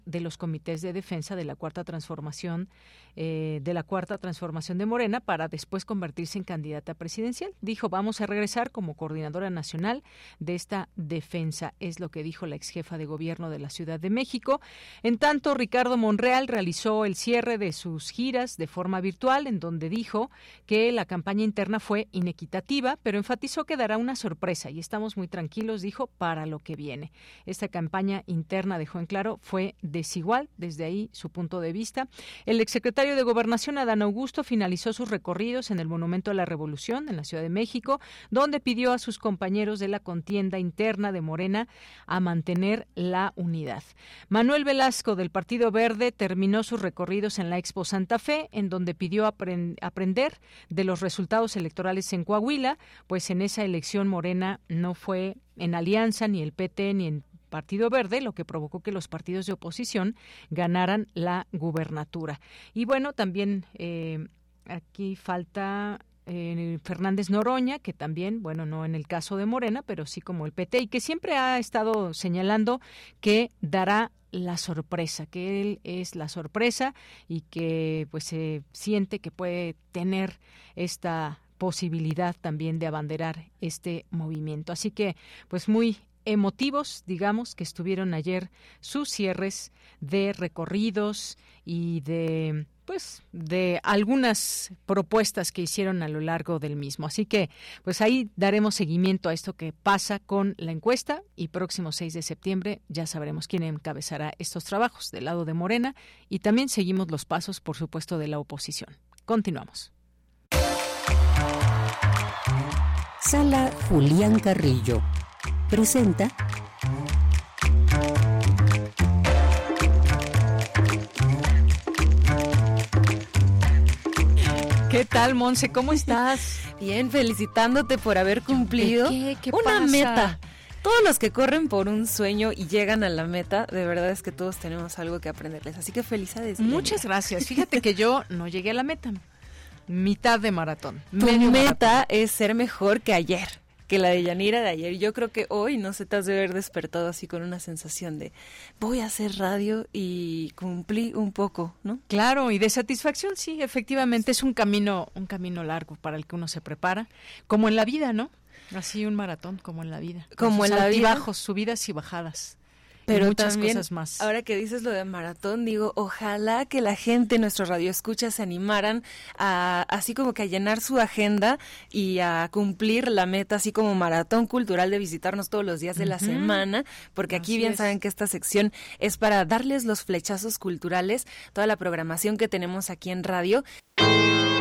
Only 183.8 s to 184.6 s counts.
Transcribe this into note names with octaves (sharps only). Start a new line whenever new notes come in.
A2 E3 G#3 C5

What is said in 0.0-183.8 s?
de los comités de defensa de la cuarta transformación eh, de la cuarta transformación de Morena para después convertirse en candidata presidencial. Dijo, vamos a regresar como coordinadora nacional de esta defensa, es lo que dijo la ex jefa de gobierno de la Ciudad de México. En tanto, Ricardo Monreal realizó el cierre de sus giras de forma virtual, en donde dijo que la campaña interna fue inequitativa, pero enfatizó que dará una sorpresa y estamos muy tranquilos, dijo, para lo que viene. Esta campaña interna, dejó en claro, fue desigual, desde ahí su punto de vista. El exsecretario de Gobernación, Adán Augusto, finalizó sus recorridos en el Monumento a la Revolución, en la Ciudad de México, donde pidió a sus compañeros de la contienda interna de Morena a mantener la unidad. Manuel Velasco del Partido Verde terminó sus recorridos en la Expo Santa Fe, en donde pidió aprender de los resultados electorales en Coahuila, pues en esa elección Morena no fue en alianza ni el PT ni en Partido Verde, lo que provocó que los partidos de oposición ganaran la gubernatura. Y bueno, también eh, aquí falta eh, Fernández Noroña, que también, bueno, no en el caso de Morena, pero sí como el PT, y que siempre ha estado señalando que dará la sorpresa, que él es la sorpresa y que pues se siente que puede tener esta posibilidad también de abanderar este movimiento. Así que, pues muy emotivos, digamos, que estuvieron ayer sus cierres de recorridos y de pues de algunas propuestas que hicieron a lo largo del mismo. Así que pues ahí daremos seguimiento a esto que pasa con la encuesta y próximo 6 de septiembre ya sabremos quién encabezará estos trabajos del lado de Morena y también seguimos los pasos, por supuesto, de la oposición. Continuamos. Sala Julián Carrillo presenta ¿Qué tal, Monse? ¿Cómo estás? Bien, felicitándote por haber cumplido una meta. Todos los que corren por un sueño y llegan a la meta, de verdad es que todos tenemos algo que aprenderles. Así que felicidades. Muchas gracias. Fíjate que yo no llegué a la meta. Mitad de maratón. Tu meta es ser mejor que ayer que la de Yanira de ayer. Yo creo que hoy no se te has de haber despertado así con una sensación de voy a hacer radio y cumplí un poco, ¿no? Claro, y de satisfacción, sí, efectivamente es un camino, un camino largo para el que uno se prepara, como en la vida, ¿no? Así un maratón, como en la vida. Como en la vida. Bajos, subidas y bajadas pero muchas cosas más. Ahora que dices lo de maratón, digo, ojalá que la gente, nuestro radio escucha, se animaran a, así como que a llenar su agenda y a cumplir la meta, así como maratón cultural de visitarnos todos los días de la semana, porque aquí bien saben que esta sección es para darles los flechazos culturales, toda la programación que tenemos aquí en radio.